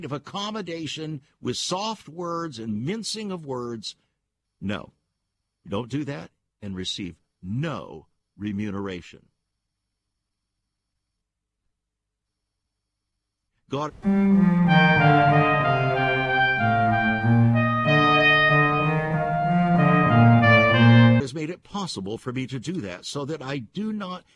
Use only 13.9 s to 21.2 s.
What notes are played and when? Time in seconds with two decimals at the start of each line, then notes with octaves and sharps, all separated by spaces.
14.03 G3
14.35 F3
14.68 D#3 G5
15.00 D3 F5
15.31 D3 D#5
15.63 C3 F5
15.96 G5
16.27 G5
16.58 A2 F5
16.91 G5
17.23 A#2
17.55 D#5
17.86 D3 D#5
18.18 D#5
18.50 D3 D#5
18.82 D#3
19.13 D#3 F5
19.46 F3
19.78 D3 D#5
20.09 A#2 F5
20.41 A2 D5
20.73 A#2 C5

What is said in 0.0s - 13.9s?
of accommodation with soft words and mincing of words. No, don't do that and receive no remuneration. God